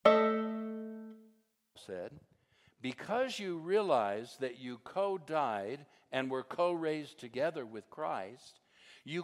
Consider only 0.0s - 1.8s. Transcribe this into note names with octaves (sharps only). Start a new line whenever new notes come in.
A3 A4 D#5 E5